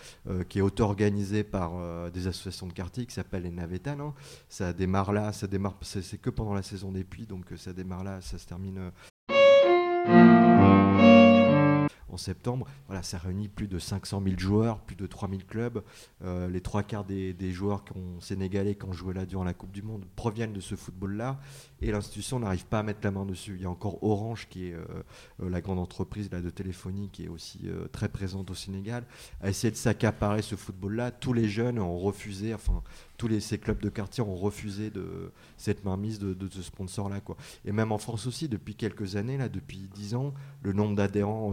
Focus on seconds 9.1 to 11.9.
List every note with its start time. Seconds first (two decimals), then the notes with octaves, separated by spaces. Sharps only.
9.31 C#5
9.65 F4
10.05 A2 F3 A#3
10.53 G2
10.95 A#3 C#5
11.45 D3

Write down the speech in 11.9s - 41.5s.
en septembre. Voilà, ça réunit plus de 500 000 joueurs, plus de 3000 clubs. Euh, les trois quarts des, joueurs qui ont, sénégalais qui ont joué là durant la Coupe du Monde proviennent de ce football-là et l'institution n'arrive pas à mettre la main dessus. Il y a encore Orange qui est euh, la grande entreprise là, de téléphonie qui est aussi très présente au Sénégal, a essayé de s'accaparer ce football-là. Tous les jeunes ont refusé, enfin tous les, ces clubs de quartier ont refusé de cette mainmise de, ce sponsor-là. Et même en France aussi, depuis quelques années, là, depuis 10 ans, le nombre d'adhérents